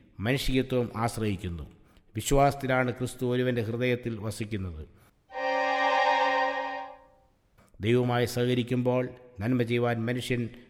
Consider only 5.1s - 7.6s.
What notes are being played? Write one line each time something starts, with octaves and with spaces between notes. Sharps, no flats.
C#4 C5 D5 G5 G#5 A#5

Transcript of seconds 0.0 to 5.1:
മനുഷ്യത്വം ആശ്രയിക്കുന്നു. വിശ്വാസത്തിലാണ് ക്രിസ്തു ഒരുവന്റെ ഹൃദയത്തിൽ വസിക്കുന്നത്.